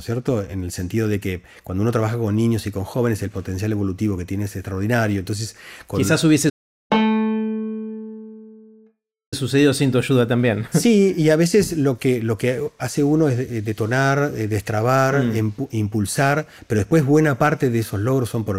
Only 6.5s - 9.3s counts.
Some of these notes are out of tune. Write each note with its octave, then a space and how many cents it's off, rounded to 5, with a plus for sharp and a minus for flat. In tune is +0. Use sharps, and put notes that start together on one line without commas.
A3 -10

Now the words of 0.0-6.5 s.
es cierto? En el sentido de que cuando uno trabaja con niños y con jóvenes, el potencial evolutivo que tiene es extraordinario. Entonces, Quizás hubiese